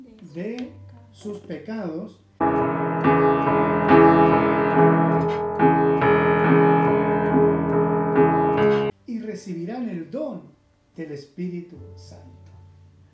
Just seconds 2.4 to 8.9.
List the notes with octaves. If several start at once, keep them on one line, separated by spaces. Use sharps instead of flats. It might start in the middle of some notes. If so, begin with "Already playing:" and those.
Already playing: E1 E2 C#3 E3
E1
E2 C#3 E3
E1
E2 C#3 E3
E1
E2 C#3 E3
E1
E2 C#3
E1
E2 C#3
E1
E2 C#3
E1
E2 C#3
C#2